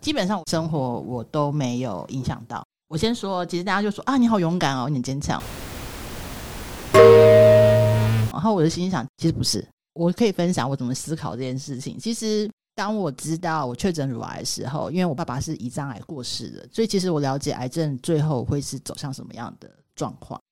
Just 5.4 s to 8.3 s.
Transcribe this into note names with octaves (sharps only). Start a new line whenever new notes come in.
A2 G#3 D#4 G4 A#4